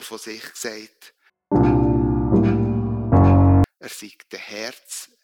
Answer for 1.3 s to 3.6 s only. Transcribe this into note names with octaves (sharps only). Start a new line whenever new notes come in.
C2 A#2 G3 D4
A2 G3 A#3
F#1 F#2 F#3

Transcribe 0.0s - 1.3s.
von sich gesagt,